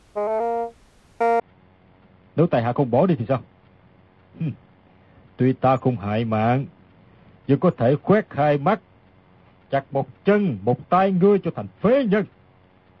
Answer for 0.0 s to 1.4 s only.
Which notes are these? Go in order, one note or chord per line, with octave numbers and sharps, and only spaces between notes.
G#3
A3
A#3
A#3